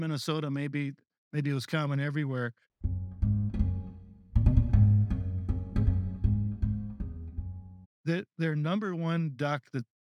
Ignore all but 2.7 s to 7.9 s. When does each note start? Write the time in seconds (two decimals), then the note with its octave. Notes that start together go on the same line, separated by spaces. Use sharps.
2.84 F#2
3.22 G#2
3.54 G#2
3.59 F#2
4.35 A#2
4.46 B2
4.57 A#2
4.73 G#2
5.10 F#2
5.49 F#2
5.76 G#2
5.87 F#2
6.24 G#2
6.62 G#2
7.00 E2
7.38 F#2